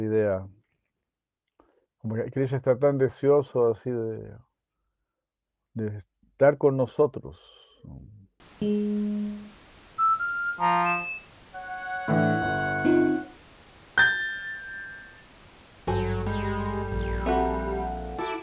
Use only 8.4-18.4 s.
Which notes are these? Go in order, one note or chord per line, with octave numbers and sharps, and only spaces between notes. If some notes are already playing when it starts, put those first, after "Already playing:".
G#3
E6
F6
F3 A#5
E7
C#5 F#5
A2 E3 D4
G1
C4 D#4 F4
G6 A6
G#1 G2 F#3 F#4 A4 C5 G#5
G3 G#3
A#1
C4 F#4 A4 E5 F#5
E4 F#4 A4 D6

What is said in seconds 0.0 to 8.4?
idea. Como que Krishna está tan deseoso así de, de estar con nosotros,